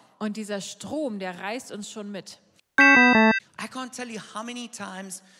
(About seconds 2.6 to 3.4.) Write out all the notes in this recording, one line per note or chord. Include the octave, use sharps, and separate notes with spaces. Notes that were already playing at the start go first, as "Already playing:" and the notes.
C#4 G6 B6 E7
B3
A3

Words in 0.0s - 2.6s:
und dieser Strom, der reißt uns schon mit.